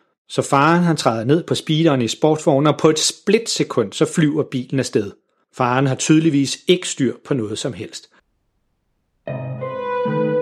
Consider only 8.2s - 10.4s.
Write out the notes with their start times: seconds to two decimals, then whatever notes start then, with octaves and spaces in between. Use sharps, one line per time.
9.28 G#2 C3 D#5
9.61 B4 C5
10.05 D#3 A3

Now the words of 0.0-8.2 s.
Så faren han træder ned på speederen i sportsvognen, og på et splitsekund så flyver bilen afsted. Faren har tydeligvis ikke styr på noget som helst.